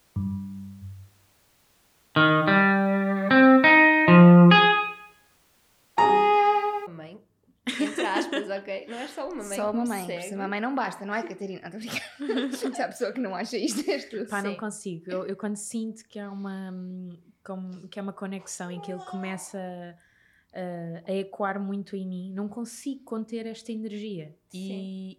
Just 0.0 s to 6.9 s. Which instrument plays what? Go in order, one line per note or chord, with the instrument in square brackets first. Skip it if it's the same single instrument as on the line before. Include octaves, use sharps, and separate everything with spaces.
[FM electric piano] G2
[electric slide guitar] D#3
G3
C4
D#4
F3
G#4
[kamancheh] G#4 [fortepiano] A#5